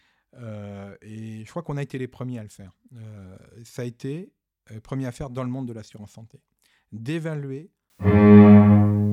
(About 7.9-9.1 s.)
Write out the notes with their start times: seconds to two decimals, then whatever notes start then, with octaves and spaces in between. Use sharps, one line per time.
8.03 G#2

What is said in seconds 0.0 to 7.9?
euh, et je crois qu'on a été les premiers à le faire, euh, ça a été premier à faire dans le monde de l'assurance santé, d'évaluer